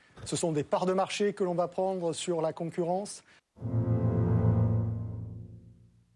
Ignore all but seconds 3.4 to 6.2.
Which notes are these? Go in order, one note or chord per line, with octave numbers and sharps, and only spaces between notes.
A1 F2 A#2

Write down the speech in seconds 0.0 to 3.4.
Ce sont des parts de marché que l'on va prendre sur la concurrence.